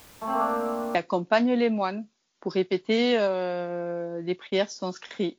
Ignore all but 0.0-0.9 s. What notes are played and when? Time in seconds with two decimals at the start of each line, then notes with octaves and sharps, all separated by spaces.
0.21 A3
0.27 C4
0.33 A#3
0.39 D4